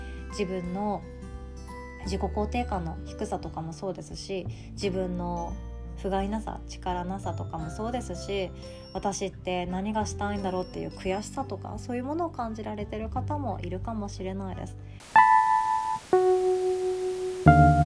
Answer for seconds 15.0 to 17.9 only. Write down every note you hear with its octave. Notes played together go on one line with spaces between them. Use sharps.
A5 B5
F#4
D#2 D3 F5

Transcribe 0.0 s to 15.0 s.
自分の自己肯定感の低さとかもそうですし自分の不甲斐なさ力なさとかもそうですし私って何がしたいんだろうっていう悔しさとかそういうものを感じられてる方もいるかもしれないです。